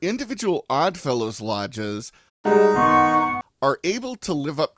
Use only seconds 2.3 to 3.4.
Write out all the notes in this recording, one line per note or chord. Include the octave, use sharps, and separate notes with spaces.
G3 G#3 D#4 F#4
D#3 B3 F#5 C6 C#6